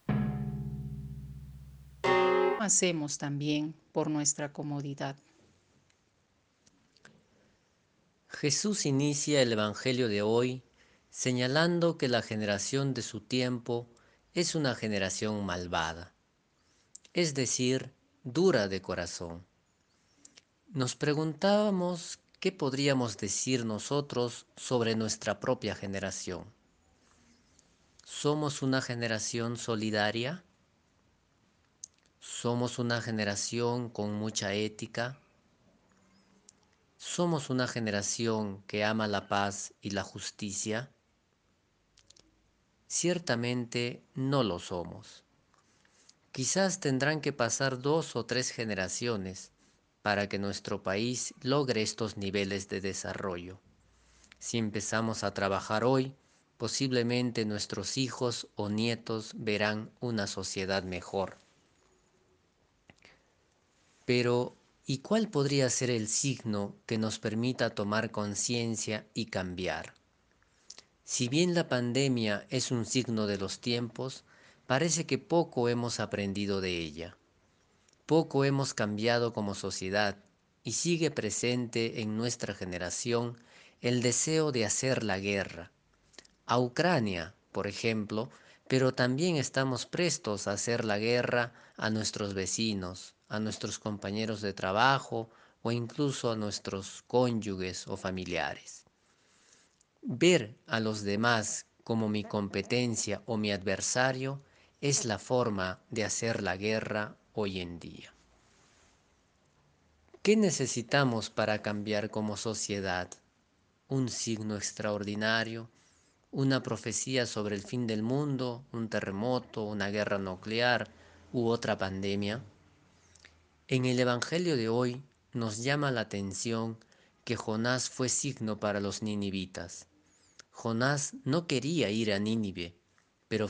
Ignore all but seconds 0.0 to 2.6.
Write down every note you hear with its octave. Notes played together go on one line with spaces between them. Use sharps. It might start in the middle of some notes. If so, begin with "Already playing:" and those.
C2 D3 G#3
F#3 C4 G#4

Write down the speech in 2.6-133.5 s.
hacemos también por nuestra comodidad. Jesús inicia el Evangelio de hoy señalando que la generación de su tiempo es una generación malvada, es decir, dura de corazón. Nos preguntábamos qué podríamos decir nosotros sobre nuestra propia generación. ¿Somos una generación solidaria? ¿Somos una generación con mucha ética? ¿Somos una generación que ama la paz y la justicia? Ciertamente no lo somos. Quizás tendrán que pasar dos o tres generaciones para que nuestro país logre estos niveles de desarrollo. Si empezamos a trabajar hoy, posiblemente nuestros hijos o nietos verán una sociedad mejor. Pero ¿Y cuál podría ser el signo que nos permita tomar conciencia y cambiar? Si bien la pandemia es un signo de los tiempos, parece que poco hemos aprendido de ella. Poco hemos cambiado como sociedad y sigue presente en nuestra generación el deseo de hacer la guerra. A Ucrania, por ejemplo, pero también estamos prestos a hacer la guerra a nuestros vecinos, a nuestros compañeros de trabajo o incluso a nuestros cónyuges o familiares. Ver a los demás como mi competencia o mi adversario es la forma de hacer la guerra hoy en día. ¿Qué necesitamos para cambiar como sociedad? ¿Un signo extraordinario? ¿Una profecía sobre el fin del mundo? ¿Un terremoto? ¿Una guerra nuclear? ¿U otra pandemia? En el Evangelio de hoy nos llama la atención que Jonás fue signo para los ninivitas. Jonás no quería ir a Nínive, pero